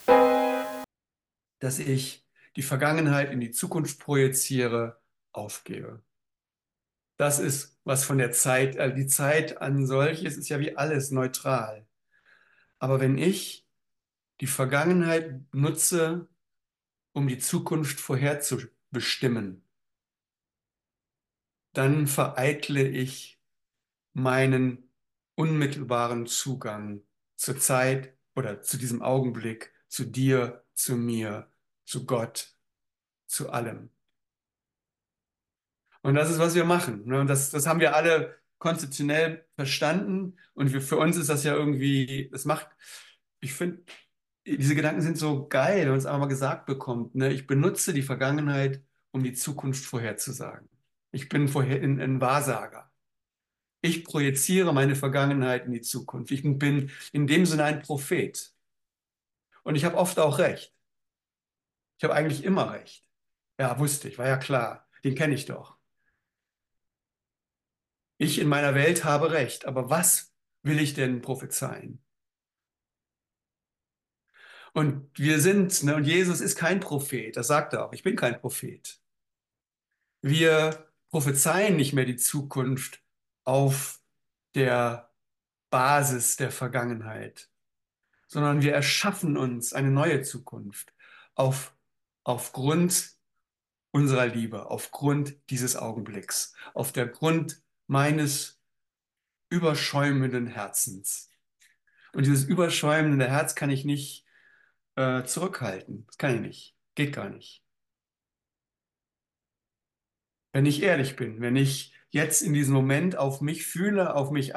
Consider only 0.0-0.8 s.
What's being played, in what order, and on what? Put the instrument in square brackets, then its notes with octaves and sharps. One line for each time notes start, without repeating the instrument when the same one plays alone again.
[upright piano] C4 B4 C5 D#5 G#5